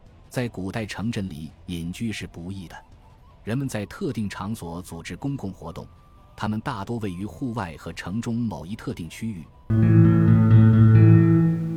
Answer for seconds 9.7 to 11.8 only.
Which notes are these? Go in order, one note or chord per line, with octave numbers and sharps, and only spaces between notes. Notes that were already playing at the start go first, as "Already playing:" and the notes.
Already playing: A2
E3
A2
A2
A2
A2
E3